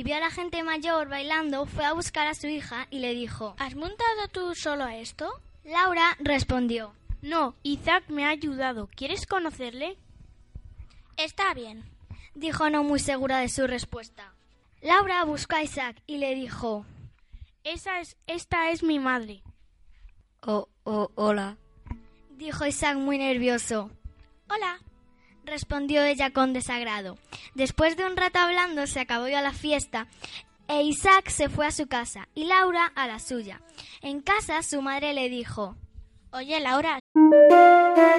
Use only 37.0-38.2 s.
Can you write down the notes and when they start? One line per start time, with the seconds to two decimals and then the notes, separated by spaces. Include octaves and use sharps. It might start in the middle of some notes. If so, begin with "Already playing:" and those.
37.15 D#4
37.32 D5
37.50 F4 F5
37.95 E4